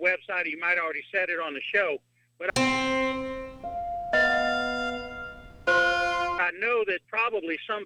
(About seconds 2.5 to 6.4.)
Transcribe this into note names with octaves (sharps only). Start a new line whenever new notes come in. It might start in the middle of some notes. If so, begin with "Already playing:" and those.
C4
F5
B3 D#5 F5
F4 C5 C6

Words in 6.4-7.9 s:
I know that probably some